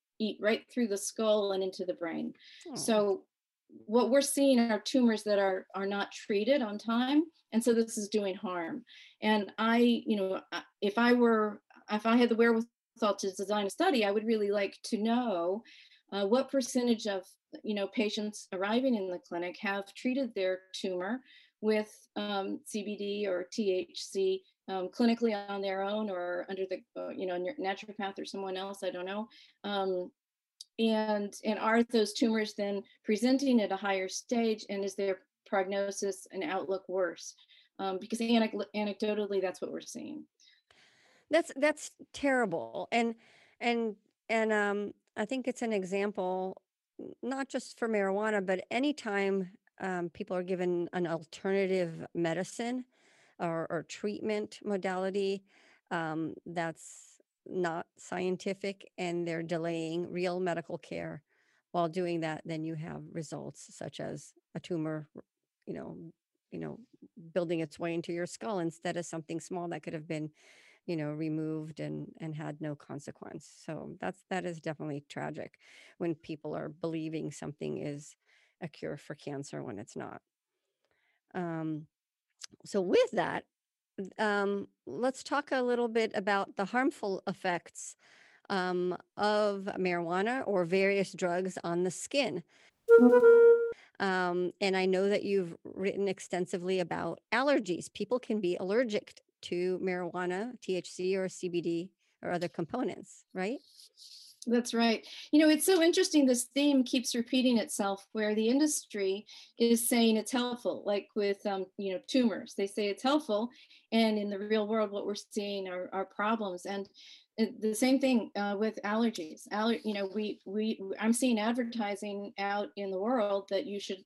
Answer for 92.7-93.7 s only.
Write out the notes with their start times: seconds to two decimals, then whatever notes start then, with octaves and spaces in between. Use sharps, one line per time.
92.89 A#4
93.00 B3
93.10 B4
93.21 A#4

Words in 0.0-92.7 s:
eat right through the skull and into the brain. Oh. So what we're seeing are tumors that are are not treated on time and so this is doing harm and i you know if i were if i had the wherewithal to design a study i would really like to know uh, what percentage of you know patients arriving in the clinic have treated their tumor with um, cbd or thc um, clinically on their own or under the uh, you know naturopath or someone else? I don't know. Um, and and are those tumors then presenting at a higher stage? And is their prognosis and outlook worse? Um, because anecdotally that's what we're seeing. That's that's terrible. And and and um i think it's an example not just for marijuana but anytime um, people are given an alternative medicine or, or treatment modality um, that's not scientific and they're delaying real medical care while doing that then you have results such as a tumor you know you know building its way into your skull instead of something small that could have been you know removed and and had no consequence so that's that is definitely tragic when people are believing something is a cure for cancer when it's not um so with that um, let's talk a little bit about the harmful effects um, of marijuana or various drugs on the skin.